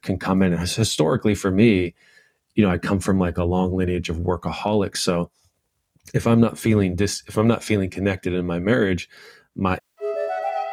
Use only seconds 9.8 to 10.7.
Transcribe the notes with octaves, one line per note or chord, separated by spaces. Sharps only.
G#4 E5
D5
F#5
G5
G5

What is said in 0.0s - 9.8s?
can come in. Historically for me you know i come from like a long lineage of workaholics. So if I'm not feeling dis, if I'm not feeling connected in my marriage, my